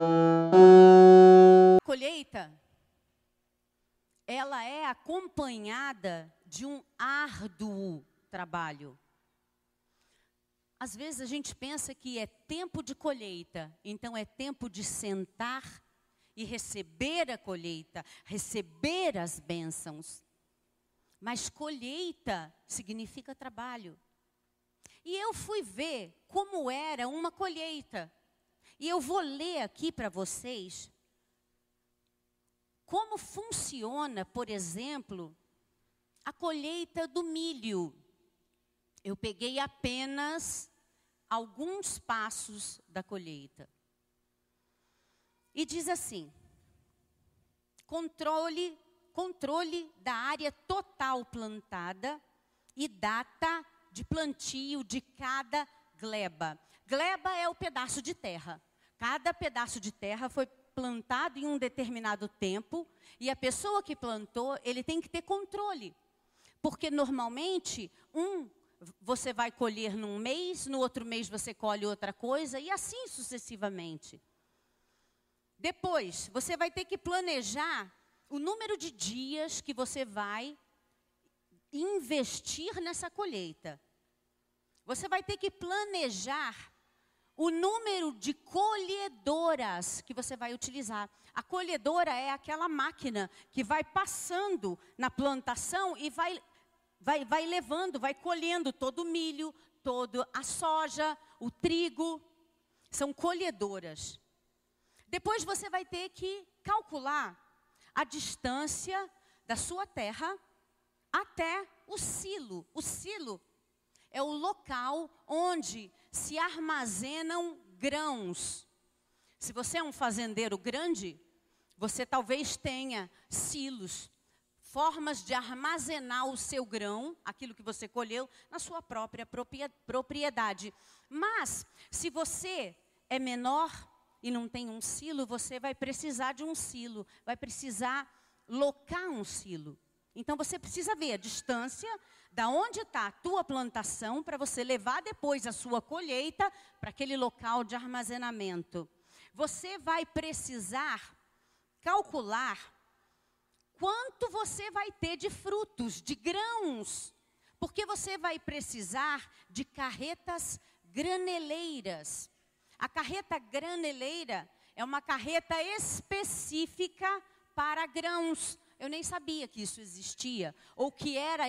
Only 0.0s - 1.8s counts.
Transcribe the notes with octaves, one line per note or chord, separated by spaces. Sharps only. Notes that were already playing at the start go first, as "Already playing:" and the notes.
Already playing: E3
F#3